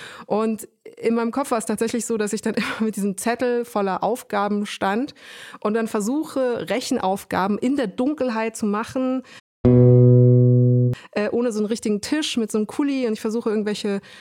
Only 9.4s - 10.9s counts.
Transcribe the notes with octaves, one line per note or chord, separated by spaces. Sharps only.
B2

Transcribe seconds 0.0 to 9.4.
Und in meinem Kopf war es tatsächlich so, dass ich dann immer mit diesem Zettel voller Aufgaben stand und dann versuche, Rechenaufgaben in der Dunkelheit zu machen,